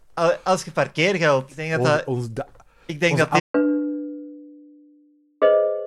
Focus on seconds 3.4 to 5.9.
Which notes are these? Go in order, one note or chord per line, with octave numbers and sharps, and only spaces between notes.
D4 B4
G#4 B4 C5 D#5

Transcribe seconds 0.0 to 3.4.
Al- Als je parkeergeld... Ik denk dat, dat, da- ik denk dat dit...